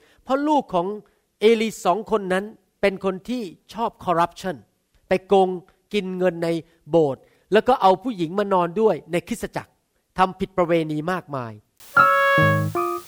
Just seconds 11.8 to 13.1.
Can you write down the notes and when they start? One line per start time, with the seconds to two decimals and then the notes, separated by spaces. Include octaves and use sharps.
11.96 C#5 E6 F6
12.38 G#2 D#3
12.75 F4 D6 D#6